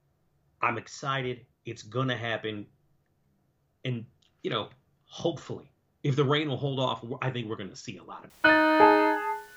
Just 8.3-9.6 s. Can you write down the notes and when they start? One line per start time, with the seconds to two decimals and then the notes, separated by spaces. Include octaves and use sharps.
8.44 D#4 F#6 A6
8.80 G#4 A5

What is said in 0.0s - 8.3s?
I'm excited. It's going to happen. And you know, hopefully if the rain will hold off, I think we're going to see a lot of